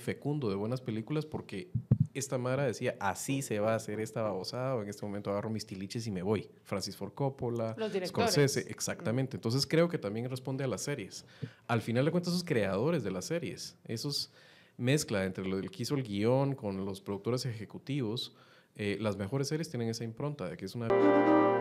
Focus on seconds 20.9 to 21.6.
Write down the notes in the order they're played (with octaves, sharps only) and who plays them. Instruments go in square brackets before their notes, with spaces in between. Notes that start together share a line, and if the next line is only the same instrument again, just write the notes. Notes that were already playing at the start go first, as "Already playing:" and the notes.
Already playing: [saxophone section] A#2 G3 C4 G4
[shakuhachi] D4
D4
D#4